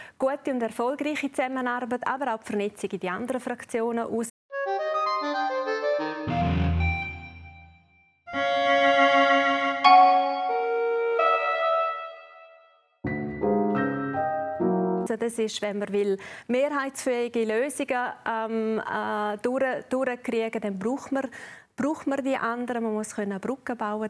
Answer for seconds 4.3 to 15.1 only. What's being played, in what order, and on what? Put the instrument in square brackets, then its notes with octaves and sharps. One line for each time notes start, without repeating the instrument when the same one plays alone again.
[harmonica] C#5
G4
D#5
D#6
C6
D4
G5
C5
A4
D5
D#3
[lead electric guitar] B1 F5 [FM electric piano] E2
[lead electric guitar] F#2 C#3
G5
[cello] C#4 F5
[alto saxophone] C#4 [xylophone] F#5 G#5 C#6
[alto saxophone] A#4
E5
[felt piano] D2 B6
G#3 D#4 G4 G#4 C5 F5
C#3 E6 G6 A#6
D#5 G5
F#3 A#3 E4 F#4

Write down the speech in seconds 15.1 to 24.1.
Das ist, wenn man will, mehrheitsfähige Lösungen ähm, äh, durch, durchkriegen, dann braucht man braucht man die anderen, man muss können Brücken bauen.